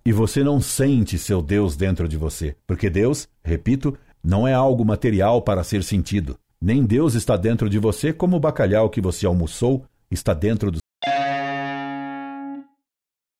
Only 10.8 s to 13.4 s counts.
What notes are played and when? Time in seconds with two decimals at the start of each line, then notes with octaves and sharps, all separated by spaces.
11.04 C#4 F5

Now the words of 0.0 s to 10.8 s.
E você não sente seu Deus dentro de você, porque Deus, repito, não é algo material para ser sentido. Nem Deus está dentro de você como o bacalhau que você almoçou está dentro do